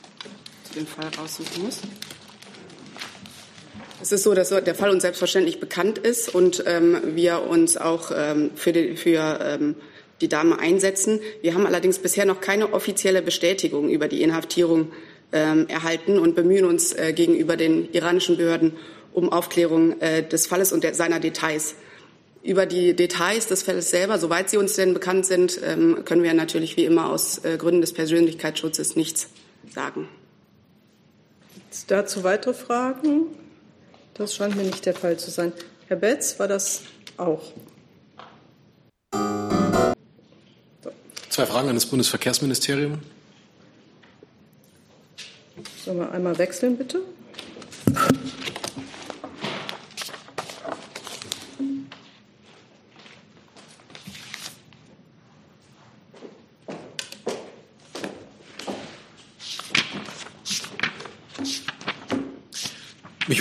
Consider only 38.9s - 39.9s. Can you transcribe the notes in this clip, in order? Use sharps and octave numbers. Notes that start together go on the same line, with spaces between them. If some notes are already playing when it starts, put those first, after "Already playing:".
G#2 G4
F2 G#2 G3
A2 F#3 A3 B3 D4 F4